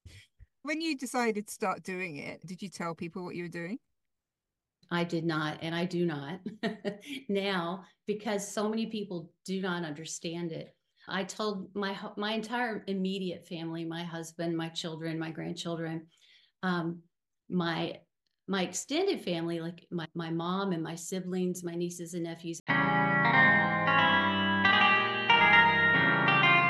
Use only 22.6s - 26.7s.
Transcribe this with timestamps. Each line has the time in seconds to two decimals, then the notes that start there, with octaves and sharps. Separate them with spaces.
22.69 E2 C#3 G3 C#4
23.25 A#3
23.33 G#2 E3 G#3 C4
23.87 C#4
23.98 G2 G3 E4
24.64 A#2 G4
24.69 G#3 G#4
24.81 G4
25.29 G2 E3 G#3 A#4
25.41 G#4
25.53 A#4
25.94 F2 C#3 E3 G3
26.28 G4
26.43 F4